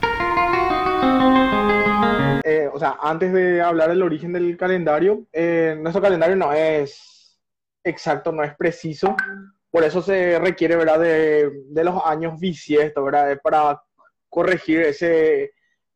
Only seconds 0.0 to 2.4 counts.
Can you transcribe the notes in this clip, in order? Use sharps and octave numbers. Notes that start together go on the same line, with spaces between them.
A#4
F4
F4
F#4
D#4
F#4
C4
C4
C5
G#3
G#4
G#3
A#3
C#3